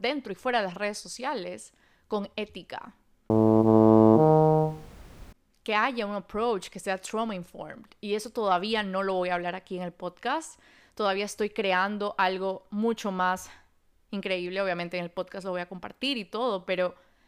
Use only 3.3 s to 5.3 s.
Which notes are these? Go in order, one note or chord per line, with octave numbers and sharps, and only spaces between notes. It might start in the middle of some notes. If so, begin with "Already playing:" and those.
Already playing: A2
A2
D#3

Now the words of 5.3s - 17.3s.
Que haya un approach que sea trauma informed. Y eso todavía no lo voy a hablar aquí en el podcast. Todavía estoy creando algo mucho más increíble, obviamente en el podcast lo voy a compartir y todo, pero